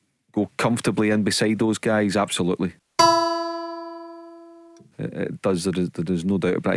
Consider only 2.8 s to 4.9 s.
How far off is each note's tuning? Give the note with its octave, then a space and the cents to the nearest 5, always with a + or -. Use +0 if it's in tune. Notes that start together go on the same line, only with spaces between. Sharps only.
E4 +35 E5 +0 B5 +0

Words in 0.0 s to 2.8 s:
go comfortably in beside those guys? Absolutely.